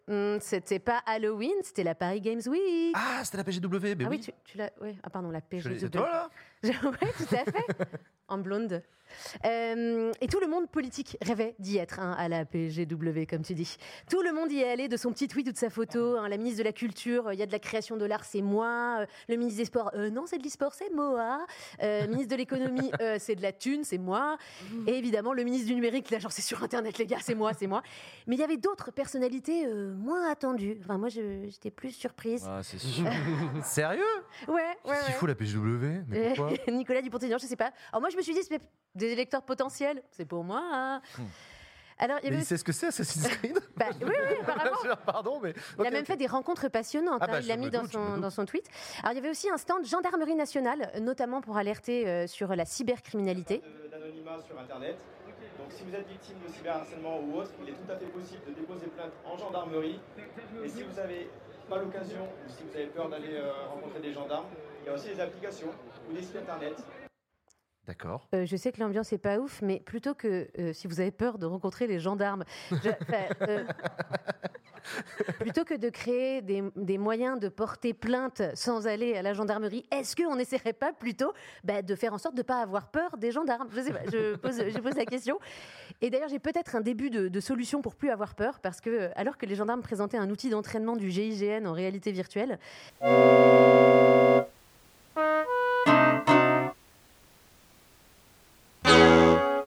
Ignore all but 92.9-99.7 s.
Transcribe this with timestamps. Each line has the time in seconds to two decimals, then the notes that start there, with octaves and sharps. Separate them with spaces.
93.03 C3 B3 C#5 F5
95.16 D#4
95.47 B4
95.86 C3 A3 D4 D#4
96.27 C3 D4 D#4 F#4
98.85 E2 B3 C#4 G#4